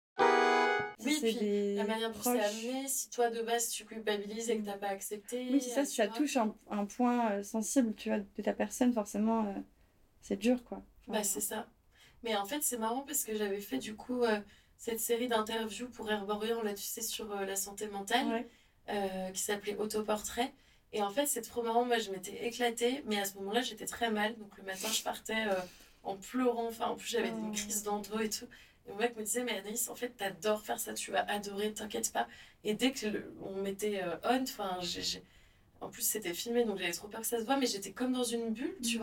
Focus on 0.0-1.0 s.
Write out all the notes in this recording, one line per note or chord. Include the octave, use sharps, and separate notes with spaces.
B3 E4 G4 G#4 A#4 B4 F#5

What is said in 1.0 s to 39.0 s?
Oui, puis des La manière dont c'est amené, si toi de base tu culpabilises et que t'as pas accepté. Oui, c'est ça, si ça touche un, un point euh, sensible, tu vois, de ta personne, forcément, euh, c'est dur, quoi. Enfin, Bah, c'est ça. Mais en fait, c'est marrant parce que j'avais fait du coup euh, cette série d'interviews pour Herborian, là, tu sais, sur euh, la santé mentale, ouais. Euh, qui s'appelait Autoportrait. Et en fait, c'est trop marrant. Moi, je m'étais éclatée, mais à ce moment-là, j'étais très mal. Donc, le matin, je partais euh, en pleurant. Enfin, en plus, j'avais Oh. une crise d'endo et tout. Et mon mec me disait, mais Anaïs, en fait, t'adores faire ça, tu vas adorer, t'inquiète pas. Et dès que le- on mettait euh, on, enfin, en plus, c'était filmé, donc j'avais trop peur que ça se voit, mais j'étais comme dans une bulle, tu Mhm.